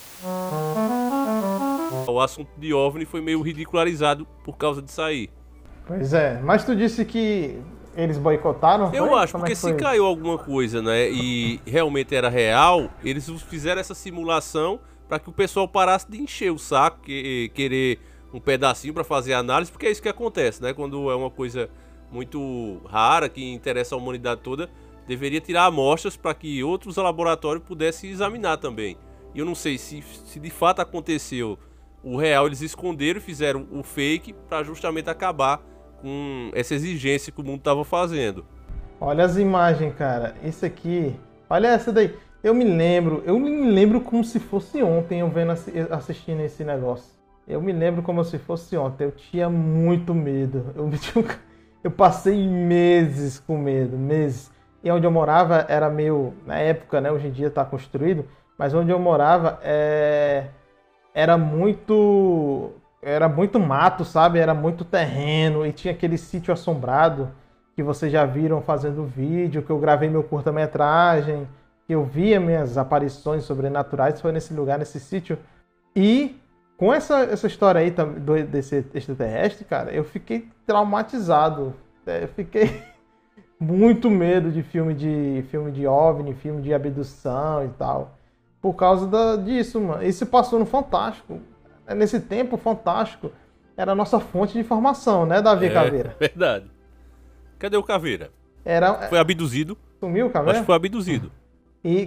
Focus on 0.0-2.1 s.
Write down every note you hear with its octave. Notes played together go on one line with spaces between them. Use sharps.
F#3
D#3
A3
B3
C#4
A3
G3
C#4
E4
C3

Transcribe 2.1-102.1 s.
o assunto de OVNI foi meio ridicularizado por causa disso aí. Pois é. Mas tu disse que eles boicotaram? Eu foi? acho, Como é porque que se foi? caiu alguma coisa, né, e realmente era real, eles fizeram essa simulação para que o pessoal parasse de encher o saco, que- querer um pedacinho para fazer análise, porque é isso que acontece, né? Quando é uma coisa muito rara que interessa a humanidade toda, deveria tirar amostras para que outros laboratórios pudessem examinar também. E eu não sei se, se de fato aconteceu o real, eles esconderam e fizeram o fake para justamente acabar com essa exigência que o mundo estava fazendo. Olha as imagens, cara. Isso aqui Olha essa daí. Eu me lembro, eu me lembro como se fosse ontem eu vendo assi- assistindo esse negócio. Eu me lembro como se fosse ontem. Eu tinha muito medo. Eu, eu passei meses com medo, meses. E onde eu morava era meio. Na época, né? Hoje em dia tá construído. Mas onde eu morava é, era muito. Era muito mato, sabe? Era muito terreno. E tinha aquele sítio assombrado que vocês já viram fazendo vídeo, que eu gravei meu curta-metragem, que eu via minhas aparições sobrenaturais, foi nesse lugar, nesse sítio. E com essa, essa história aí do, desse extraterrestre, cara, eu fiquei traumatizado. É, Eu fiquei muito medo de filme de filme de OVNI, filme de abdução e tal. Por causa da, disso, mano. Isso passou no Fantástico. Nesse tempo, o Fantástico era a nossa fonte de informação, né, Davi Caveira? É, verdade. Cadê o Caveira? Era, Foi abduzido. sumiu o Acho Caveira? que foi abduzido. E